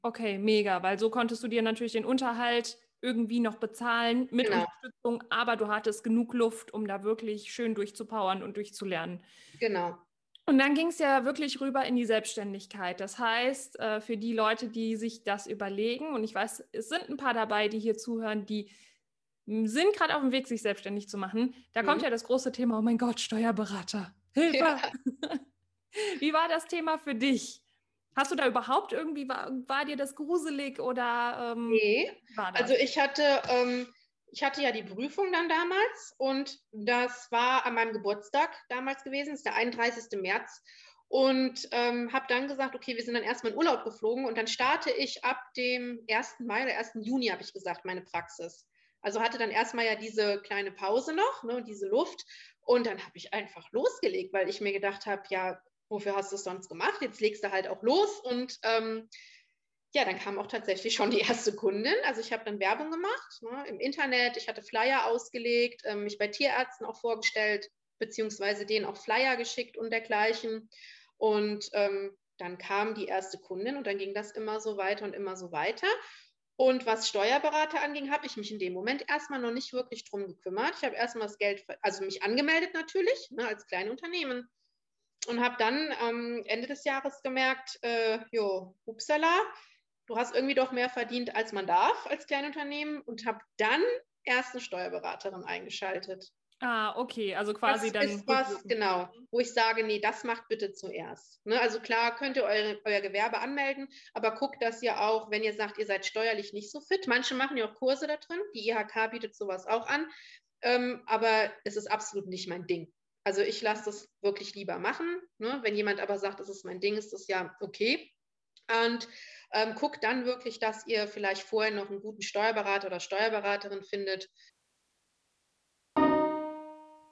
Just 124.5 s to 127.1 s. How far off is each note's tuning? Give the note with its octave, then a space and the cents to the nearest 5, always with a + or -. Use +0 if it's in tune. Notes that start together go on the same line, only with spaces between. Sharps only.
D#4 -15 D#5 -30 A#5 +0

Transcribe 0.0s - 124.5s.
okay, mega, weil so konntest du dir natürlich den Unterhalt irgendwie noch bezahlen mit genau. Unterstützung, aber du hattest genug Luft, um da wirklich schön durchzupowern und durchzulernen. Genau. Und dann ging es ja wirklich rüber in die Selbstständigkeit. Das heißt, äh, für die Leute, die sich das überlegen, und ich weiß, es sind ein paar dabei, die hier zuhören, die sind gerade auf dem Weg, sich selbstständig zu machen. Da mhm. kommt ja das große Thema, oh mein Gott, Steuerberater. Hilfe! Ja. Wie war das Thema für dich? Hast du da überhaupt irgendwie, war, war dir das gruselig oder? Ähm, nee, also ich hatte, ähm, ich hatte ja die Prüfung dann damals und das war an meinem Geburtstag damals gewesen, ist der 31. März. Und ähm, habe dann gesagt, okay, wir sind dann erstmal in Urlaub geflogen und dann starte ich ab dem 1. Mai oder 1. Juni, habe ich gesagt, meine Praxis. Also hatte dann erstmal ja diese kleine Pause noch ne, und diese Luft. Und dann habe ich einfach losgelegt, weil ich mir gedacht habe, ja, wofür hast du es sonst gemacht? Jetzt legst du halt auch los und ähm, ja, dann kam auch tatsächlich schon die erste Kundin. Also ich habe dann Werbung gemacht ne, im Internet, ich hatte Flyer ausgelegt, ähm, mich bei Tierärzten auch vorgestellt, beziehungsweise denen auch Flyer geschickt und dergleichen. Und ähm, dann kam die erste Kundin und dann ging das immer so weiter und immer so weiter. Und was Steuerberater anging, habe ich mich in dem Moment erstmal noch nicht wirklich drum gekümmert. Ich habe erstmal das Geld, also mich angemeldet natürlich, ne, als Kleinunternehmen und habe dann am Ende des Jahres gemerkt, äh, jo, upsala, du hast irgendwie doch mehr verdient, als man darf als Kleinunternehmen und habe dann erst eine Steuerberaterin eingeschaltet. Ah, okay, also quasi das dann. ist was, genau, wo ich sage, nee, das macht bitte zuerst. Ne? Also klar, könnt ihr eure, euer Gewerbe anmelden, aber guckt, dass ihr auch, wenn ihr sagt, ihr seid steuerlich nicht so fit, manche machen ja auch Kurse da drin, die IHK bietet sowas auch an, ähm, aber es ist absolut nicht mein Ding. Also ich lasse das wirklich lieber machen. Ne? Wenn jemand aber sagt, das ist mein Ding, ist das ja okay. Und ähm, guckt dann wirklich, dass ihr vielleicht vorher noch einen guten Steuerberater oder Steuerberaterin findet,